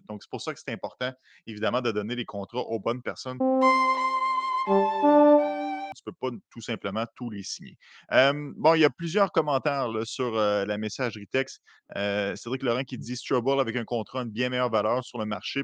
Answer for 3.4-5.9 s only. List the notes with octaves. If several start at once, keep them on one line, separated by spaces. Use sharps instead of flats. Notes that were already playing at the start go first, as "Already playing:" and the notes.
Already playing: C4
C6
C6
G3 A5
D4
G5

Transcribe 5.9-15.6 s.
Tu ne peux pas tout simplement tous les signer. bon, il y a plusieurs commentaires sur la messagerie texte. Cédric Laurent qui dit Strubble avec un contrat de bien meilleure valeur sur le marché